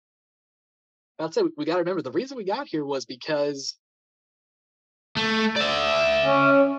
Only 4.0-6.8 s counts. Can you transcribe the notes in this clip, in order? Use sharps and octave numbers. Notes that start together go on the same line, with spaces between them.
A3
D5 E5
C#4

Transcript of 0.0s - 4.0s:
I'll say we got to remember the reason we got here was because